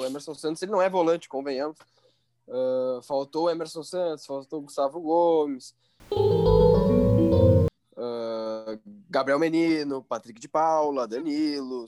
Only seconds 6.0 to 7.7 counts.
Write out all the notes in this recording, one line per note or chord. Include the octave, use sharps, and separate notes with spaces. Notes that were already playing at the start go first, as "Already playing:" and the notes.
G#4
G#2 G4 A4
E3 G#4 A#4
A1 A4 B4
G3 A4 B4
F#3 B4 C#5
B3
A2
E4
F#2 A#4 C5
D#3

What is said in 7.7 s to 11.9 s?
uh, Gabriel Menino, Patrick de Paula, Danilo.